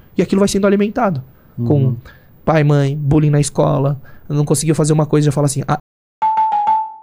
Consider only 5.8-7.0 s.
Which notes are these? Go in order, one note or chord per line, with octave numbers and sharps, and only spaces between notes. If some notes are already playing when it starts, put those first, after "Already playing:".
A5
A5
G#5
A5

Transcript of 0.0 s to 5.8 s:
e aquilo vai sendo alimentado. Com pai, mãe, bullying na escola, não conseguiu fazer uma coisa e já fala assim, ah,